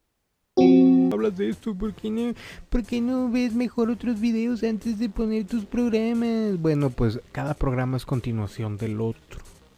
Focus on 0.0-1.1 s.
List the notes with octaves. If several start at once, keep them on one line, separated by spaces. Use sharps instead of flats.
F3 C4 F#4